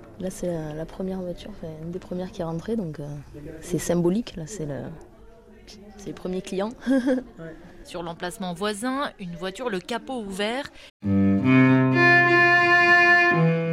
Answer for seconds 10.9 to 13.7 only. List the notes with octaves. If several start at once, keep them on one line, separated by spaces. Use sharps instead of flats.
G2
C3
F4
F4
E3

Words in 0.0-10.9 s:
Là, c'est la, la première voiture, enfin, une des premières qui est rentrée, donc euh, c'est symbolique. Là, c'est le, c'est les premiers clients. Sur l'emplacement voisin, une voiture le capot ouvert